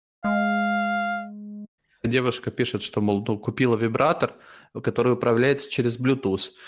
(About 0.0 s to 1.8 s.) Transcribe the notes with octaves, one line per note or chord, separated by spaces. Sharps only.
G#3 F5